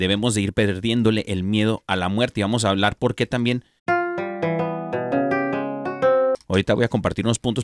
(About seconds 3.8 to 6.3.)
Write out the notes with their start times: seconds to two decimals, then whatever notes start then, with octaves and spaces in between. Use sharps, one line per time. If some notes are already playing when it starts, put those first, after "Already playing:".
3.88 F4
4.18 G3
4.42 E3
4.59 B3
4.93 B2
5.12 C#3
5.31 G4
5.53 G#3
5.85 F#4
6.02 C4